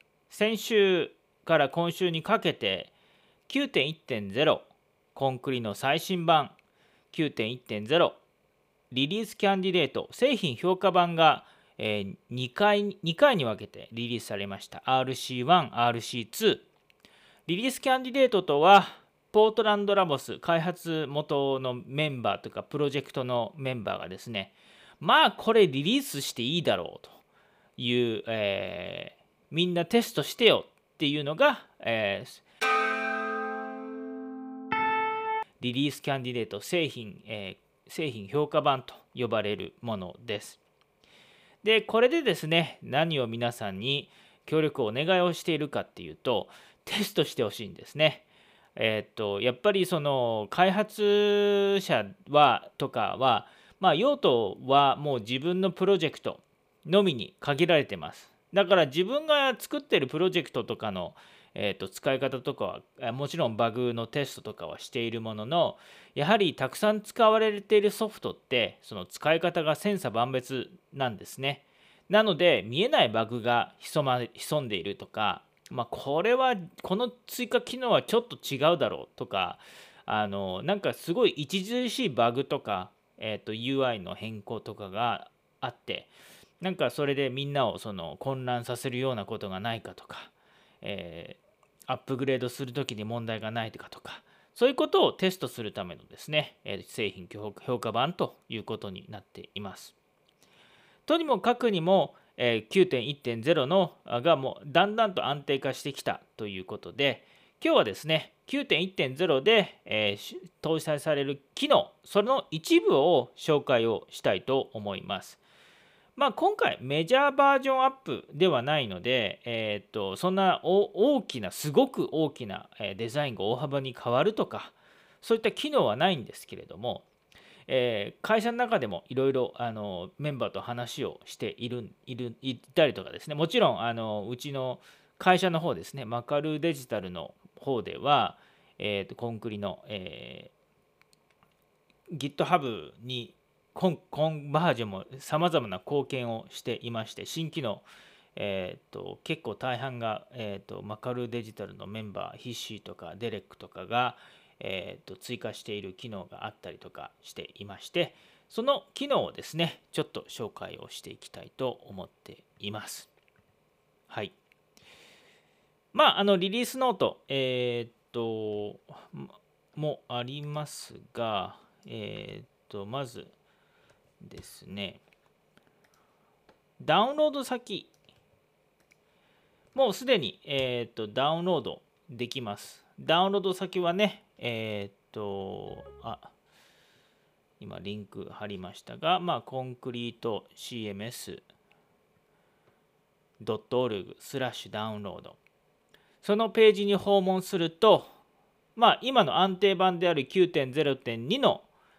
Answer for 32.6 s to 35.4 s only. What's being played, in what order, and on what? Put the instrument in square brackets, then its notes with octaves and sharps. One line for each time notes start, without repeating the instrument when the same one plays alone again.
[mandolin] A3 C4 D#6
[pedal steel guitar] A4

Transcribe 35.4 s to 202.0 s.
リリースキャンディデート製品、えー、製品評価版と呼ばれるものです。で、これでですね、何を皆さんに協力をお願いをしているかっていうと、テストしてほしいんですね。えっと、やっぱりその開発者はとかは、まあ、用途はもう自分のプロジェクトのみに限られてます。だから自分が作ってるプロジェクトとかの、えーと、使い方とかはもちろんバグのテストとかはしているもののやはりたくさん使われているソフトってその使い方が千差万別なんですね。なので見えないバグが潜,、ま、潜んでいるとかまあ、これはこの追加機能はちょっと違うだろうとか あのなんかすごい著しいバグとか、えーと、UI の変更とかがあって なんかそれでみんなをその混乱させるようなことがないかとか、えー、アップグレードする時に問題がないかとかそういうことをテストするためのですね、え製品評価版ということになっています。とにもかくにも、え9.1.0のがもうだんだんと安定化してきたということで 今日はですね9.1.0で、えー、搭載される機能その一部を紹介をしたいと思います。まあ、今回メジャーバージョンアップではないので、えー、っとそんな大きなすごく大きなデザインが大幅に変わるとかそういった機能はないんですけれどもえー、会社の中でもいろいろメンバーと話をしているいるいたりとかですね。もちろんあのうちの会社の方ですねマカルデジタルの方では、えーと、コンクリの、えー、GitHub に コンコンバージョンもさまざまな貢献をしていまして新機能えーと、結構大半が、えーとマカルデジタルのメンバーヒッシーとかデレックとかが、えー、と追加している機能があったりとかしていましてその機能をですねちょっと紹介をしていきたいと思っています。はい。まああのリリースノートえっ、ともありますがえっ、とまずですねダウンロード先もうすでに、えーとダウンロードできます。ダウンロード先はね、えー、っと、あ、今リンク貼りましたが、まあ、コンクリート CMS.org スラッシュダウンロード。そのページに訪問すると、まあ、今の安定版である9.0.2の